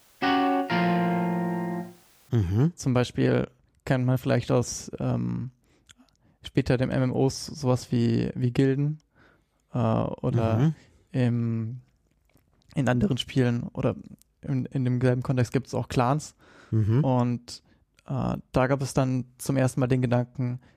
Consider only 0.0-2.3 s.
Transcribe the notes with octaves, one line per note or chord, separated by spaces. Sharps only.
C#4 F#4 G4 C#5 F#5 A#5
A2 F3 A#3 F4 A#4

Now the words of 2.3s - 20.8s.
Mhm. Zum Beispiel kennt man vielleicht aus ähm, später dem MMOs sowas wie, wie Gilden äh, oder Mhm. im, in anderen Spielen oder in, in dem selben Kontext gibt es auch Clans. Mhm. Und äh, da gab es dann zum ersten Mal den Gedanken,